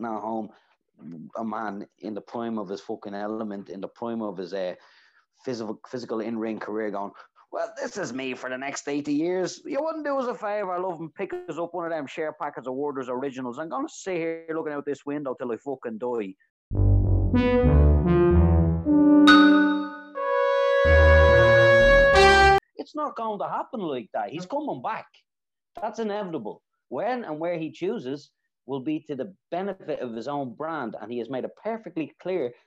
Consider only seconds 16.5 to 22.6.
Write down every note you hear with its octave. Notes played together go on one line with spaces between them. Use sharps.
G1
F#1
B3
D2
F3
E2
G3 C#4 D4
D#6 F#6
B4 C#5
D#2
A#2
E1
C#2 G4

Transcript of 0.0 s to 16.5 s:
at home, a man in the prime of his fucking element, in the prime of his uh, physical physical in ring career, going. Well, this is me for the next 80 years. You wouldn't do us a favor, I love, him, pick us up one of them share packets of Werther's originals. I'm going to sit here looking out this window till I fucking die.